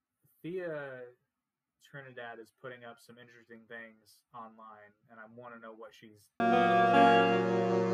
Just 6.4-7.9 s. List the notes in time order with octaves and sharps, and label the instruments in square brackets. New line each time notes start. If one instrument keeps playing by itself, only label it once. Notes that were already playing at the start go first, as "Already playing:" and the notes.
Already playing: [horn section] A#2 F#3 A#3
B3
A#3 C#4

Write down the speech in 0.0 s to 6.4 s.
Thea Trinidad is putting up some interesting things online, and I want to know what she's